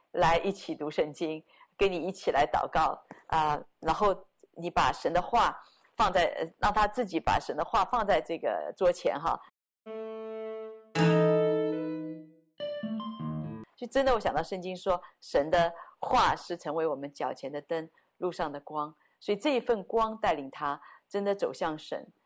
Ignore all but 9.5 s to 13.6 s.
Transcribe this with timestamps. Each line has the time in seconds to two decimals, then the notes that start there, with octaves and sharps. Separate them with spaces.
9.87 A3
10.95 E3 D#4 A4
11.72 B4
12.60 D5
12.83 A3
13.00 C6
13.20 D#2
13.44 A2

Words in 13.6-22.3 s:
就真的，我想到圣经说，神的话是成为我们脚前的灯，路上的光。所以这一份光带领他真的走向神